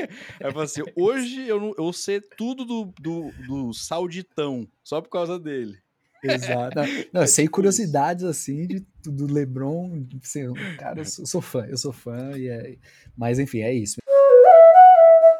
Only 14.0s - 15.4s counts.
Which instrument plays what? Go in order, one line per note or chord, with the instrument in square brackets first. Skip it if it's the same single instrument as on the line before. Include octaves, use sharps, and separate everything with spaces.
[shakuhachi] C#5
B4
F#5
E5
F#5
E5
E5